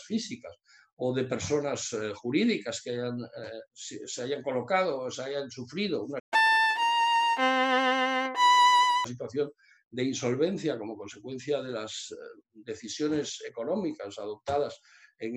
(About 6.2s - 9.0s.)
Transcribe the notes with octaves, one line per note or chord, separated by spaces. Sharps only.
A5
A#5
C4
B5